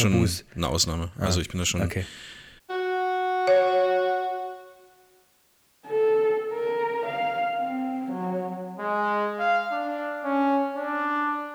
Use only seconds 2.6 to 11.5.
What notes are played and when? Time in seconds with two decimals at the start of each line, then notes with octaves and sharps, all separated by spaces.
2.70 F#4
3.47 C#5
5.87 A4
6.53 A#4
7.06 F5
7.59 C4
8.11 F#3
8.79 G#3
9.39 F5
9.72 D4
10.24 C#4
10.76 D4